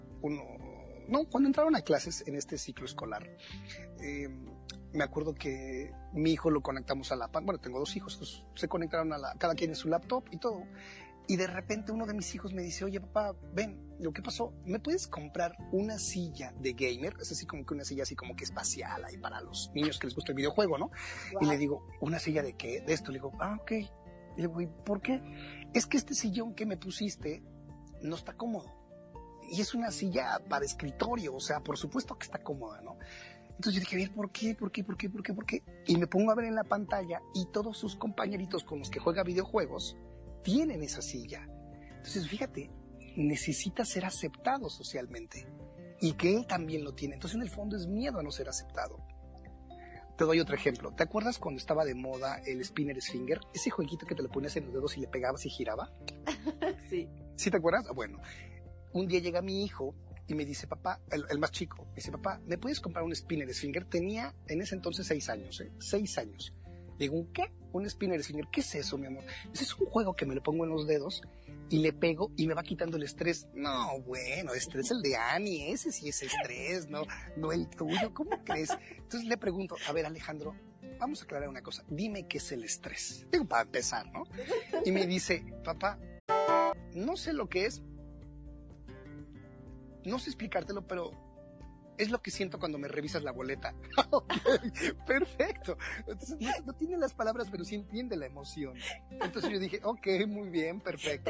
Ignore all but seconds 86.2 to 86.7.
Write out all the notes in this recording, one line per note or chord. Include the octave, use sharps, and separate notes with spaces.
G3 A4
G3 E4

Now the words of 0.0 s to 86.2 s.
uno, no, cuando entraron a clases en este ciclo escolar, eh, me acuerdo que mi hijo lo conectamos a la, bueno, tengo dos hijos, se conectaron a la, cada quien en su laptop y todo. Y de repente uno de mis hijos me dice, oye papá, ven, lo que pasó, ¿me puedes comprar una silla de gamer? Es así como que una silla así como que espacial ahí para los niños que les gusta el videojuego, ¿no? Y le digo, ¿una silla de qué? De esto. Le digo, ah, ok. Y le digo, ¿por qué? Es que este sillón que me pusiste no está cómodo. Y es una silla para escritorio, o sea, por supuesto que está cómoda, ¿no? Entonces yo dije, a ver, ¿por qué? ¿Por qué? ¿Por qué? ¿Por qué? ¿Por qué? Y me pongo a ver en la pantalla y todos sus compañeritos con los que juega videojuegos tienen esa silla. Entonces, fíjate, necesita ser aceptado socialmente y que él también lo tiene. Entonces, en el fondo es miedo a no ser aceptado. Te doy otro ejemplo. ¿Te acuerdas cuando estaba de moda el spinner finger? Ese jueguito que te lo ponías en los dedos y le pegabas y giraba. sí. ¿Sí te acuerdas? Bueno, un día llega mi hijo y me dice, papá, el, más chico, me dice, papá, ¿me puedes comprar un spinner finger? Tenía en ese entonces seis años, ¿eh? Seis años. Le digo, ¿qué? Un spinner finger. ¿Qué es eso, mi amor? Ese es un juego que me lo pongo en los dedos y le pego y me va quitando el estrés. No, bueno, estrés el de Annie, ese sí es estrés, no, no el tuyo. ¿Cómo crees? Entonces le pregunto, a ver, Alejandro, vamos a aclarar una cosa. Dime qué es el estrés. Digo, para empezar, ¿no? Y me dice, papá,